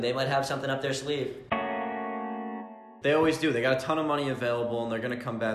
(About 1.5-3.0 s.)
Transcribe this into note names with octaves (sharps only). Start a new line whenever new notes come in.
A3 A#3 C#4 F#4 C#5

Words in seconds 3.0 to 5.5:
They always do. They got a ton of money available, and they're going to come back.